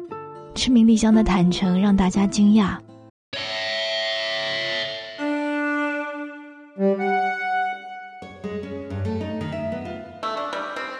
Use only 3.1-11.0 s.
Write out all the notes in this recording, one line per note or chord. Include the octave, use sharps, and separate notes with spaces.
C#5 E5
D4
G3
F#5
C#5
G#3
C#4
G2
A3
D#4
D#3
E5
B3
F4
A3
D4
G3
C4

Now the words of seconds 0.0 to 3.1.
赤名丽香的坦诚让大家惊讶，